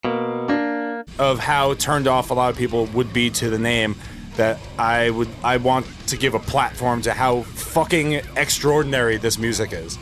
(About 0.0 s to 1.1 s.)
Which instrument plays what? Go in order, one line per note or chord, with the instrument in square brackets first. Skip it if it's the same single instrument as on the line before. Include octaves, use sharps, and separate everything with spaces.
[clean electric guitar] B2 [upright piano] A#3
[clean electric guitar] A#3 [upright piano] D4